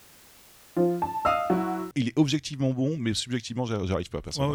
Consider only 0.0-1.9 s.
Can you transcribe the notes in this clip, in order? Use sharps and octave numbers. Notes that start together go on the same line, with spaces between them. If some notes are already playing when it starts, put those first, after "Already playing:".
F3 F4
A5
D#5 F5 D#6 E6
F#3 E4 F#4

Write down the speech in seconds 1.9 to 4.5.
il est objectivement bon, mais subjectivement, j'y j'y arrive pas personnellement.